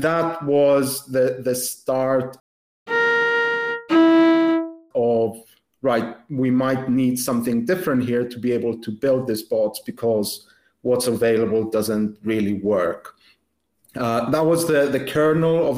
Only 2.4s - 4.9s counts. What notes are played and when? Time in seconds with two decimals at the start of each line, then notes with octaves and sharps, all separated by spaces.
2.89 A#4
3.90 E4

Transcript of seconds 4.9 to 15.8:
of right, we might need something different here to be able to build these bots because what's available doesn't really work. Uh, that was the, the kernel of